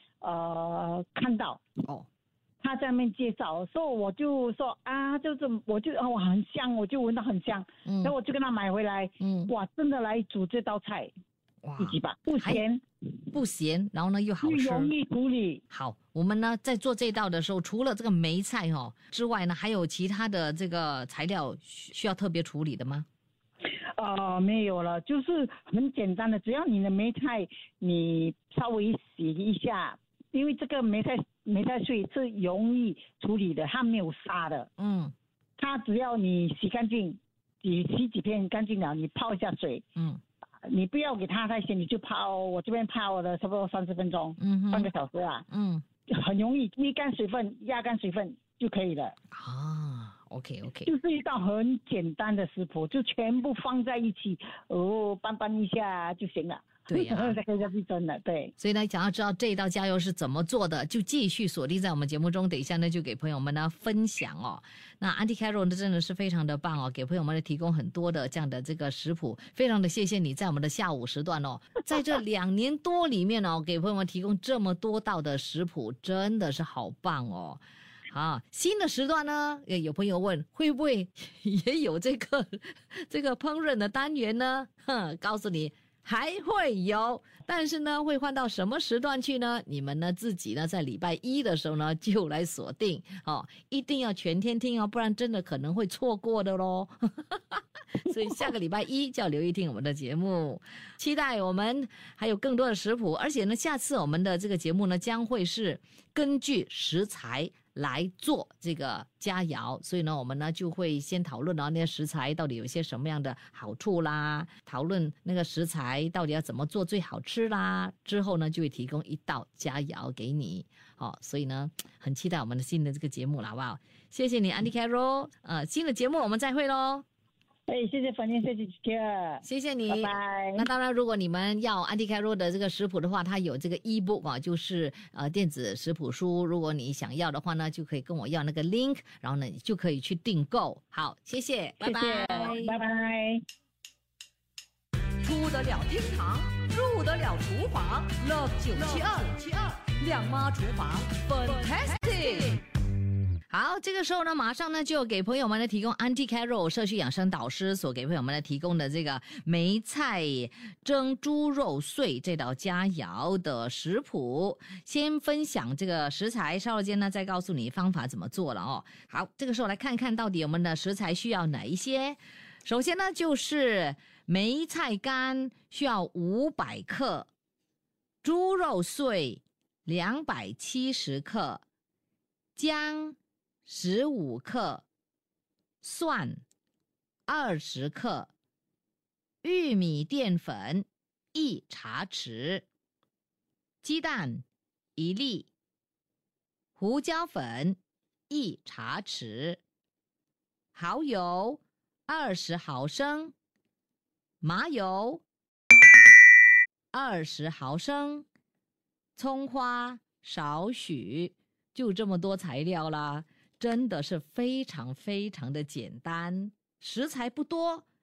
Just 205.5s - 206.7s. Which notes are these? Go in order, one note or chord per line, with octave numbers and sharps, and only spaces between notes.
D7
B6
A#6
B6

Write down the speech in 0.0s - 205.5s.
呃看到。哦，他在那边介绍，所以我就说啊，就是我就哦很香，我就闻到很香，嗯。然后我就跟他买回来，嗯，哇，真的来煮这道菜哇。自己吧，不咸。不咸，然后呢又好吃，又容易处理。好，我们呢在做这道的时候，除了这个梅菜哦之外呢，还有其他的这个材料需需要特别处理的吗？呃，没有了，就是很简单的，只要你的梅菜你稍微洗一下，因为这个梅菜梅菜碎是容易处理的，它没有沙的，嗯。它只要你洗干净，你洗几片干净了，你泡一下水，嗯。你不要给它太咸，你就泡我这边泡了差不多三十分钟，嗯半个小时啊，嗯。很容易沥干水分，压干水分就可以了。啊，OK OK，就是一道很简单的食谱，就全部放在一起，哦，拌拌一下就行了。对呀 这个就是真的，对。所以呢，想要知道这一道佳油是怎么做的，就继续锁定在我们节目中。等一下呢，就给朋友们呢分享哦。那 Auntie Carol 呢，真的是非常的棒哦，给朋友们呢提供很多的这样的这个食谱，非常的谢谢你在我们的下午时段哦， 在这两年多里面哦，给朋友们提供这么多道的食谱，真的是好棒哦。啊，新的时段呢，也有朋友问会不会也有这个这个烹饪的单元呢？哼，告诉你还会有，但是呢，会换到什么时段去呢？你们呢自己呢在礼拜一的时候呢就来锁定哦，一定要全天听哦，不然真的可能会错过的喽。所以下个礼拜一就要留意听我们的节目，期待我们还有更多的食谱，而且呢，下次我们的这个节目呢将会是根据食材来做这个佳肴，所以呢，我们呢就会先讨论啊那些食材到底有些什么样的好处啦，讨论那个食材到底要怎么做最好吃啦，之后呢就会提供一道佳肴给你，好、所以呢很期待我们的新的这个节目了，好不好？谢谢你，Andy Carol，呃，新的节目我们再会喽。哎，谢谢粉念，谢谢姐姐，谢谢你，拜拜那当然，如果你们要安迪凯罗的这个食谱的话，它有这个 ebook 啊，就是呃电子食谱书。如果你想要的话呢，就可以跟我要那个 link，然后呢，你就可以去订购。好，谢谢，拜拜，拜拜。出得了厅堂，入得了厨房，Love 九七二。亮妈厨房，fantastic。好，这个时候呢，马上呢就给朋友们呢提供 Auntie Carol 社区养生导师所给朋友们呢提供的这个梅菜 蒸猪肉碎这道佳肴的食谱。先分享这个食材，稍后间呢再告诉你方法怎么做了哦。好，这个时候来看看到底我们的食材需要哪一些。首先呢就是梅菜干需要五百克，猪肉碎两百七十克，姜。十五克蒜，二十克玉米淀粉一茶匙，鸡蛋一粒，胡椒粉一茶匙，蚝油二十毫升，麻油